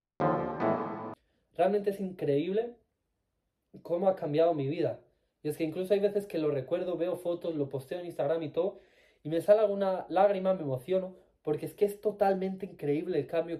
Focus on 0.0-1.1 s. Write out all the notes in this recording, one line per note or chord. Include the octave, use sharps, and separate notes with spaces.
D#2 D3 F3
A2 E3 G#3 B3